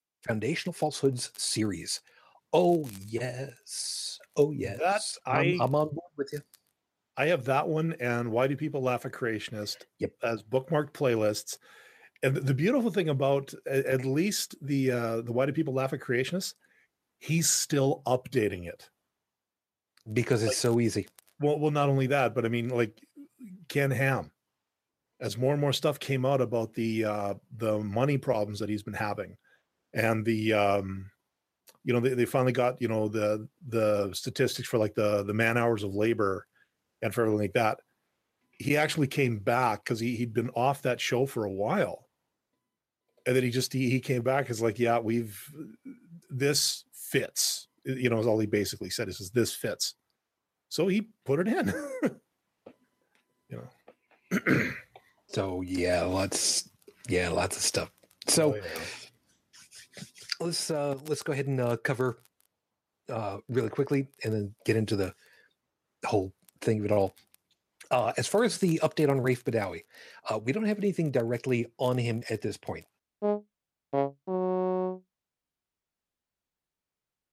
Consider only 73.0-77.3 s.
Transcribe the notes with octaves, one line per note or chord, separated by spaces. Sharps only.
G#3
C#3
F#3